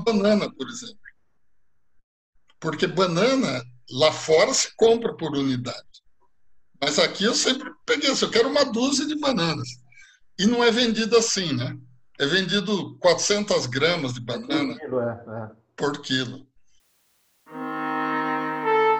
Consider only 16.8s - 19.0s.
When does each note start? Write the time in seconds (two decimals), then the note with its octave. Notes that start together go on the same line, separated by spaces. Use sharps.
17.50 D#3 C4
18.65 A4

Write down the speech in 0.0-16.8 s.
banana, por exemplo. Porque banana, lá fora, se compra por unidade. Mas aqui eu sempre peguei assim, eu quero uma dúzia de bananas. E não é vendido assim, né? É vendido 400 gramas de banana quilo, é, é. por quilo.